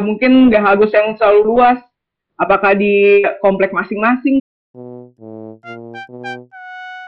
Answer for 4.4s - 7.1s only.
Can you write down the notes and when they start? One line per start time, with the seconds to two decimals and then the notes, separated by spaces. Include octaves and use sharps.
4.75 B2
5.20 A2
5.64 A#2 F5
5.94 G5
6.09 B2
6.24 G5
6.54 F#5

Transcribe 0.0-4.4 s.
mungkin nggak harus yang selalu luas apakah di komplek masing-masing